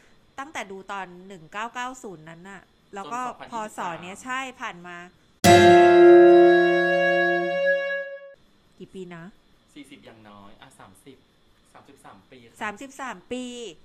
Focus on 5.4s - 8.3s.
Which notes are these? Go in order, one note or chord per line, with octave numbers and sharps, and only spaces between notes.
F3 F4 C#5 E5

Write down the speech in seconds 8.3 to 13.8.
กี่ปีนะสี่สิบอย่างน้อย อะสามสิบสามสิบสามปีค่ะสามสิบสามปี